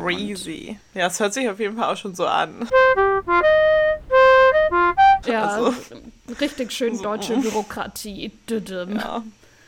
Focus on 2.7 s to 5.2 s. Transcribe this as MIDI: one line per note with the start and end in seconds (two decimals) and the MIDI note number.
2.71 2.92 72
2.96 3.18 67
3.27 3.39 65
3.42 3.91 75
4.11 4.52 72
4.53 4.67 75
4.71 4.90 65
4.97 5.11 79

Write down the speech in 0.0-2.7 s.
Crazy. Und ja, es hört sich auf jeden Fall auch schon so an.